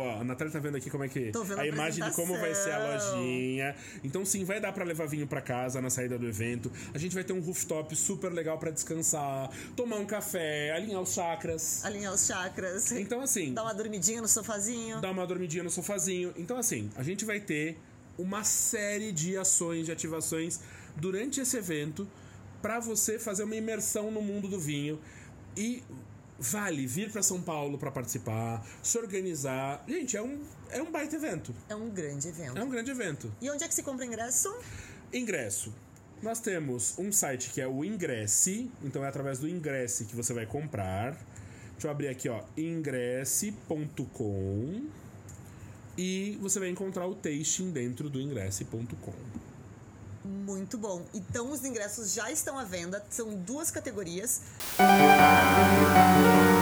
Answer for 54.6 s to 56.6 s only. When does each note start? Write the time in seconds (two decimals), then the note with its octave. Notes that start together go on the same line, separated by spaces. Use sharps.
54.79 G3 F#5
54.89 G5
54.99 D3 F#5
55.09 G5
55.18 F#2 F#5
55.37 F#2 G5
55.57 G3
55.77 D3
55.95 F#3 F#5
56.15 D3
56.24 A#4
56.34 G2